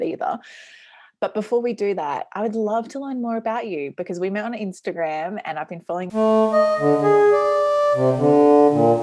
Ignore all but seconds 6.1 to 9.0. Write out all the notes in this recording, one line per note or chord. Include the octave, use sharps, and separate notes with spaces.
A3
D#5
D3
G#4
D5
C3
D3
A#2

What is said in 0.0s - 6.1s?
either. But before we do that, I would love to learn more about you because we met on Instagram and I've been following